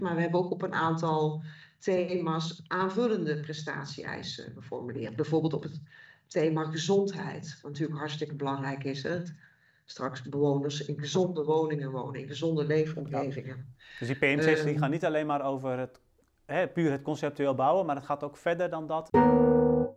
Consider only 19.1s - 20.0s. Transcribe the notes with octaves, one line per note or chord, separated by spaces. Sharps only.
D#2 B3 A#4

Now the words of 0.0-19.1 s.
Maar we hebben ook op een aantal thema's aanvullende prestatie-eisen geformuleerd. Bijvoorbeeld op het thema gezondheid, wat natuurlijk hartstikke belangrijk is. Hè? Straks bewoners in gezonde woningen wonen, in gezonde leefomgevingen. Dus die PMC's die ehm, gaan niet alleen maar over het, hè, puur het conceptueel bouwen, maar het gaat ook verder dan dat.